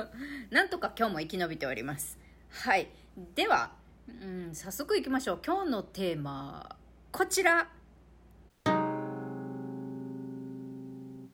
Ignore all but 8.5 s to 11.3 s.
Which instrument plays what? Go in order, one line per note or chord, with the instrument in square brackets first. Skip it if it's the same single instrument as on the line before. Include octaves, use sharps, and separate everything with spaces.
[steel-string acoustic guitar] C3 F#3 G#3 [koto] D#4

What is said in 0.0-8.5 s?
なんとか今日も生き延びております。はい。では、うん、早速いきましょう。今日のテーマこちら。